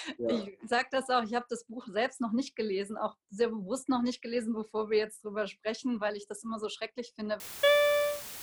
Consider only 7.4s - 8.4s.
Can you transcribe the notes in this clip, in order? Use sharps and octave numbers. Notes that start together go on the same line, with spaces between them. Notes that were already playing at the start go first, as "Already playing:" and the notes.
D5